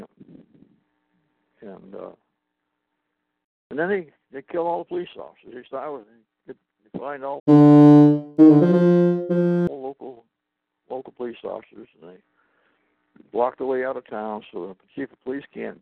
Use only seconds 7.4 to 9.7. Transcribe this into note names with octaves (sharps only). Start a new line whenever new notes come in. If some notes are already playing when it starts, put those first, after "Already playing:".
D3
D#3
D3
F3
F3
F3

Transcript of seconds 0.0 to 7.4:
them, and uh, and then they they kill all the police officers. They start with find all